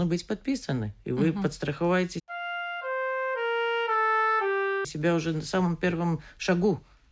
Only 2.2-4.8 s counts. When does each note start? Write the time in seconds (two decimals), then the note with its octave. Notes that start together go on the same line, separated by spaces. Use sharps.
2.30 F5
2.82 C5
3.36 A#4
3.88 A4
4.41 G4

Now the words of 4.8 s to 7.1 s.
себя уже на самом первом шагу.